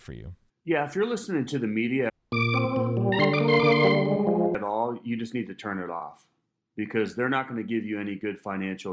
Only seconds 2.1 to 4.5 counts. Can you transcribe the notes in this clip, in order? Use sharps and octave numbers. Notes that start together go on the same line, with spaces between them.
A#2 D6
C4
A#2
G3
A#5
D3 C6
D6
A#3
C6
D3 D6
C6
G3
G#3
F3